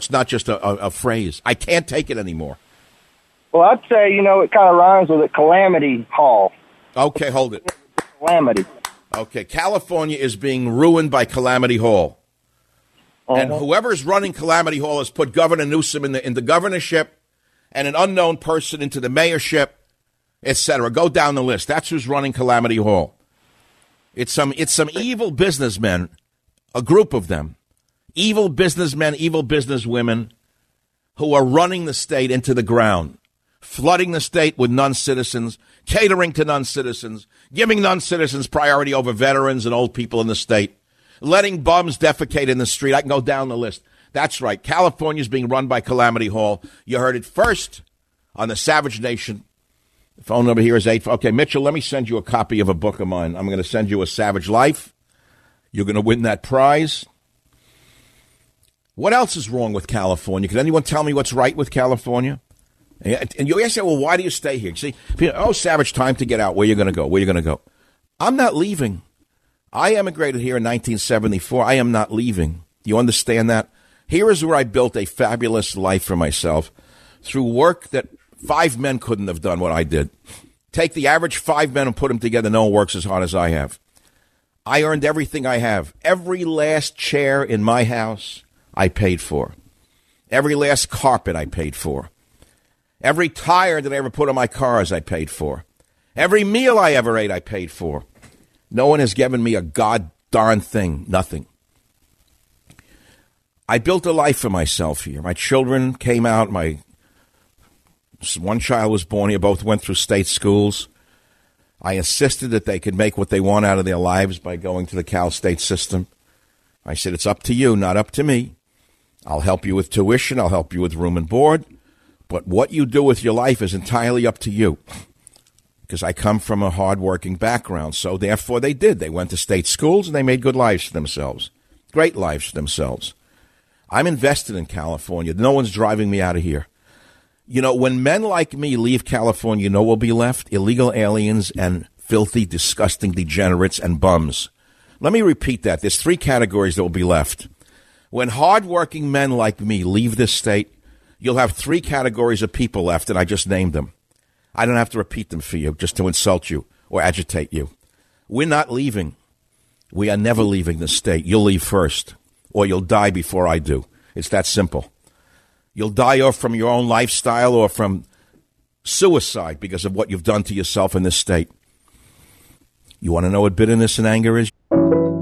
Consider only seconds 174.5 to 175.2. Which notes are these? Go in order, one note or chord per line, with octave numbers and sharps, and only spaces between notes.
F#2 E3 C#4 E4 C#5
B4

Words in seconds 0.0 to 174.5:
It's not just a, a, a phrase. I can't take it anymore. Well, I'd say you know it kind of rhymes with a calamity hall. Okay, hold it. Calamity. Okay, California is being ruined by Calamity Hall. And Uh-huh. whoever's running Calamity Hall has put Governor Newsom in the in the governorship and an unknown person into the mayorship, etc. Go down the list. That's who's running Calamity Hall. It's some it's some evil businessmen, a group of them, evil businessmen, evil businesswomen, who are running the state into the ground, flooding the state with non-citizens, catering to non-citizens, giving non-citizens priority over veterans and old people in the state letting bums defecate in the street. I can go down the list. That's right. California's being run by Calamity Hall. You heard it first on the Savage Nation. The phone number here is eight. Okay, Mitchell, let me send you a copy of a book of mine. I'm going to send you a Savage Life. You're going to win that prize. What else is wrong with California? Can anyone tell me what's right with California? And you ask, well, why do you stay here? See, oh, Savage, time to get out. Where you going to go? Where you going to go? I'm not leaving. I emigrated here in 1974. I am not leaving. Do you understand that? Here is where I built a fabulous life for myself through work that five men couldn't have done what I did. Take the average five men and put them together. No one works as hard as I have. I earned everything I have. Every last chair in my house, I paid for. Every last carpet, I paid for. Every tire that I ever put on my cars, I paid for. Every meal I ever ate, I paid for. No one has given me a god darn thing. Nothing. I built a life for myself here. My children came out. My one child was born here. Both went through state schools. I insisted that they could make what they want out of their lives by going to the Cal State system. I said, it's up to you, not up to me. I'll help you with tuition. I'll help you with room and board. But what you do with your life is entirely up to you because I come from a hardworking background. So therefore, they did. They went to state schools and they made good lives for themselves, great lives for themselves. I'm invested in California. No one's driving me out of here. You know, when men like me leave California, you know what will be left? Illegal aliens and filthy, disgusting degenerates and bums. Let me repeat that. There's three categories that will be left. When hardworking men like me leave this state, you'll have three categories of people left, and I just named them. I don't have to repeat them for you just to insult you or agitate you. We're not leaving. We are never leaving the state. You'll leave first, or you'll die before I do. It's that simple. You'll die off from your own lifestyle or from suicide because of what you've done to yourself in this state. You want to know what bitterness and anger is?